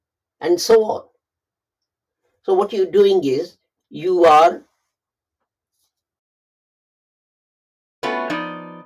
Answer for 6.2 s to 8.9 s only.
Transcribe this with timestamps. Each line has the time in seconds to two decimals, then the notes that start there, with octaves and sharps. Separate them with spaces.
8.03 A3 B3 C#4 F4 F#4 B4
8.30 F3 B3 D#4 D5